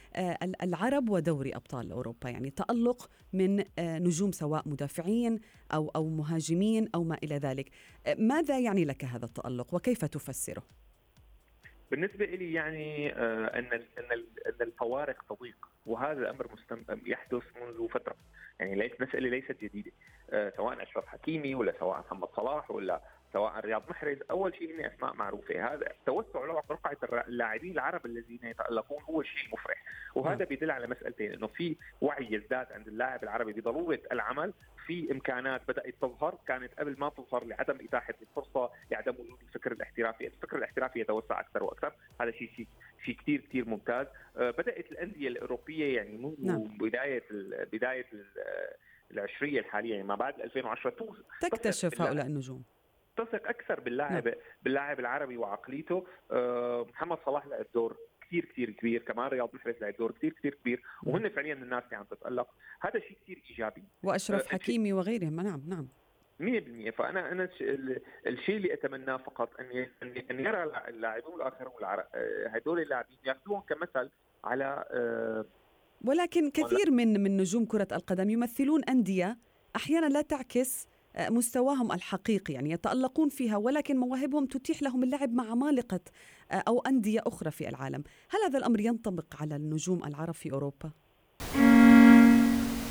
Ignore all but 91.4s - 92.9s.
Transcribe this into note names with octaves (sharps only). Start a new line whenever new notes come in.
A#3 C#4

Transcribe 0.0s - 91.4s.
آه، العرب ودوري أبطال أوروبا يعني تألق من آه، نجوم سواء مدافعين أو أو مهاجمين أو ما إلى ذلك. ماذا يعني لك هذا التألق وكيف تفسره؟ بالنسبة لي يعني أن أن الفوارق تضيق وهذا أمر يحدث منذ فترة. يعني ليس مسألة ليست جديدة سواء أشرف حكيمي ولا سواء محمد صلاح ولا سواء رياض محرز أول شيء هن أسماء معروفة. هذا توسع رقعه اللاعبين العرب الذين يتألقون هو شيء مفرح. وهذا نعم. بيدل على مسألتين إنه في وعي يزداد عند اللاعب العربي بضرورة العمل في إمكانات بدأت تظهر كانت قبل ما تظهر لعدم إتاحة الفرصة لعدم وجود الفكر الاحترافي، الفكر الاحترافي يتوسع أكثر وأكثر، هذا شيء شيء شيء كثير كثير ممتاز، آه، بدأت الأندية الأوروبية يعني منذ نعم. بداية بداية العشرية الحالية يعني ما بعد 2010 تكتشف هؤلاء النجوم. تثق أكثر باللاعب نعم. باللاعب العربي وعقليته. آه، محمد صلاح لعب دور كثير كثير كبير كمان رياض محرز لعب دور كثير كثير كبير وهن فعليا الناس اللي عم تتألق. هذا شيء كثير إيجابي. وأشرف آه، حكيمي وغيرهم. نعم نعم. 100% فأنا أنا الشيء اللي أتمناه فقط أن أن يرى اللاعبون الآخرون آه، هدول اللاعبين ياخذوهم كمثل على ولكن كثير من من نجوم كرة القدم يمثلون أندية أحيانا لا تعكس مستواهم الحقيقي يعني يتألقون فيها ولكن مواهبهم تتيح لهم اللعب مع عمالقة آه، أو أندية أخرى في العالم هل هذا الأمر ينطبق على النجوم العرب في أوروبا؟